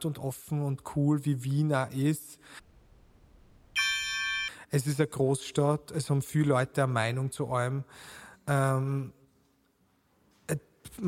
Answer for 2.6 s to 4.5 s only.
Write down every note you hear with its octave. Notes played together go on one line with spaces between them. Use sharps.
C#6 G6 A6 D7 D#7 G7